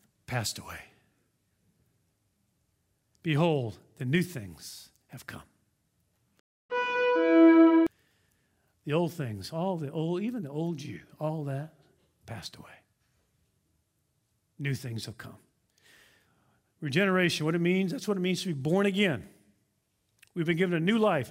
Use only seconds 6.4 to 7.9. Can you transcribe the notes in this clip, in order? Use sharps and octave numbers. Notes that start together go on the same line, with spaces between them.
B4
E4